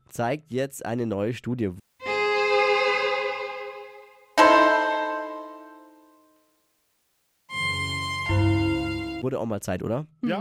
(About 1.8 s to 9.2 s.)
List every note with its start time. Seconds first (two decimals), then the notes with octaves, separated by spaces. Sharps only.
2.02 G#4 C5
4.38 D#4 E4 A4 C5
7.51 F#2 C#3 E3 C6
8.29 C#2 G2 E4 C5 F5 B5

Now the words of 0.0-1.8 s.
Zeigt jetzt eine neue Studie.